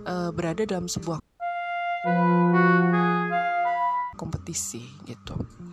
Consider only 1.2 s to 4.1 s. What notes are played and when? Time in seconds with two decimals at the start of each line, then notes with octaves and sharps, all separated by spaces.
1.41 F5
2.06 F3 B4
2.53 F#4
2.93 G#4
3.31 F5
3.65 B5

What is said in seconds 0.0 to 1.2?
uh, berada dalam sebuah